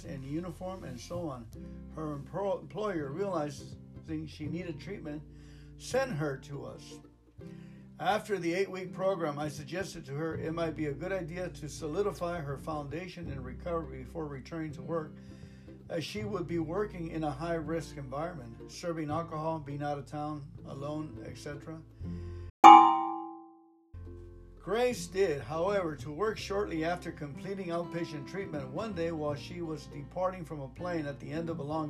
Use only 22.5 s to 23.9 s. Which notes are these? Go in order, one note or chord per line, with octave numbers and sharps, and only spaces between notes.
E4 G5 G#5 C6 D6 D#6